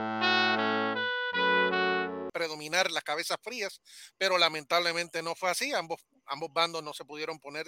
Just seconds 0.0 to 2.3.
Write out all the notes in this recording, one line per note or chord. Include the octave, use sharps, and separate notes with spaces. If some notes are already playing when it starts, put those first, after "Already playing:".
Already playing: A2 A3
F#4
C#4
B4
F#2 F#3 A3 B4
F#4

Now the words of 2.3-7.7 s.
predominar las cabezas frías, pero lamentablemente no fue así, ambos, ambos bandos no se pudieron poner